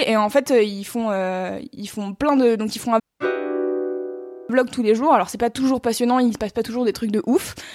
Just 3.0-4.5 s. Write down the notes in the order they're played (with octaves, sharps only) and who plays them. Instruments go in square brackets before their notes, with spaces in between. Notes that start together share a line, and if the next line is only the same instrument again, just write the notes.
[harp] D4 E4 F#4 G4 B4 D#5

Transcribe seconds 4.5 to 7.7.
vlog tous les jours. Alors c'est pas toujours passionnant, il se passe pas toujours des trucs de ouf,